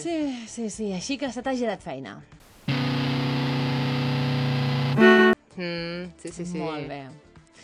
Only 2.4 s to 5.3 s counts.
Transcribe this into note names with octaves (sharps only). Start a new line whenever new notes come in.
C#3 B3
A3 F#4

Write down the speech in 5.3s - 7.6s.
Mm, sí, sí, sí. Molt bé.